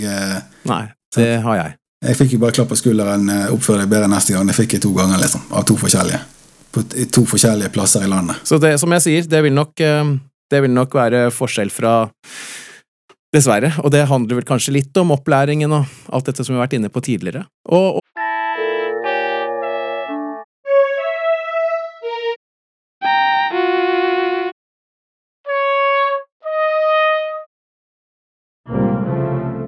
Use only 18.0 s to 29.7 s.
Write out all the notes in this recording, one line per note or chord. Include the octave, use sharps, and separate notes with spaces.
E4 A5 A6 A#6
A#2 A4
G4 C#5 G#5 D6
E5
A3 D4
C#5
E5
E5
A#4
G5 A#5
F4 F#4
C#5
D#5
F1 C#2 A#2 G3 A#3 C4
C2 C#3 F3 A3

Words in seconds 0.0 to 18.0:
eh, Nei, det har jeg. Jeg fikk jo bare klapp på skulderen. eh, Oppfør deg bedre neste gang. Det fikk jeg to ganger, liksom. Av to forskjellige. På to forskjellige plasser i landet. Så det, som jeg sier, det vil nok, ehm, det vil nok være forskjell fra Dessverre, og det handler vel kanskje litt om opplæringen og alt dette som vi har vært inne på tidligere. Og,